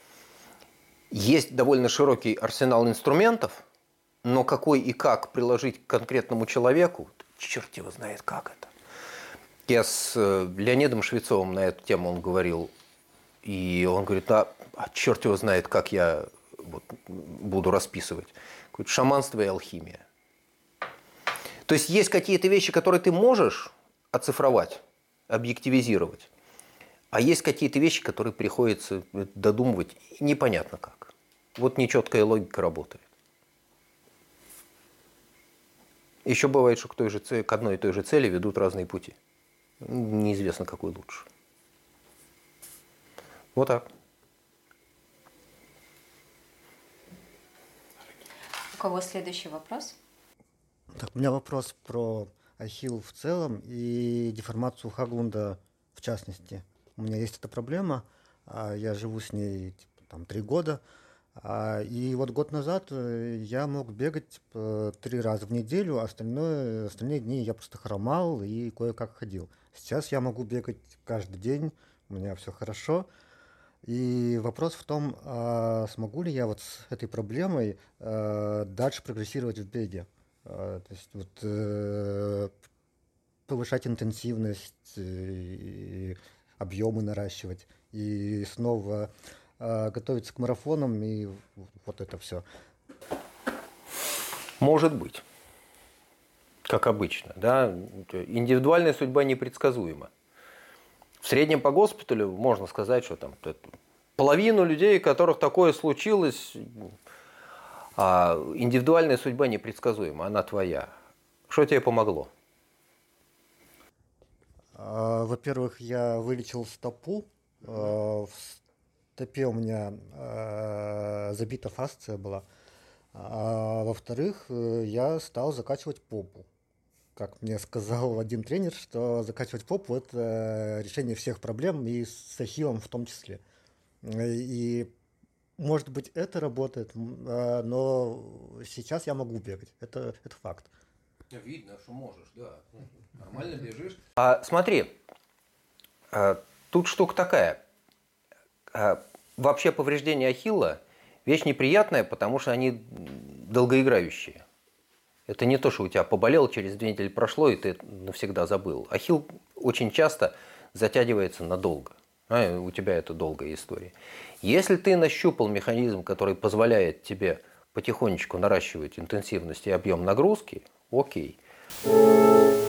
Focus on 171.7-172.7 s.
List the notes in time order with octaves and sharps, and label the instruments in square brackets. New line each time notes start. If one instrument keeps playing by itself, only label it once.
[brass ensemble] A2 C3 A3 C#4 G#4 A4